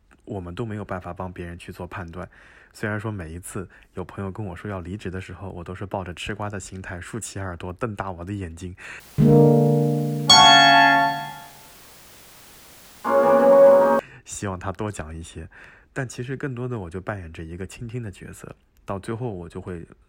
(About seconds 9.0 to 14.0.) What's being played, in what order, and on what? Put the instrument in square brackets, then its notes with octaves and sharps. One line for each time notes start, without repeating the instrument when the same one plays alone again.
[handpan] D3 G#3 A#3
[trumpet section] C#4 F5 A5 [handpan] F#5 [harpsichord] C#6
[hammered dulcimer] G#3 A#3 C#4 F4
E3 A#3 B3 C#4
F#3
C#5 C#6
A#2 G#3
D#4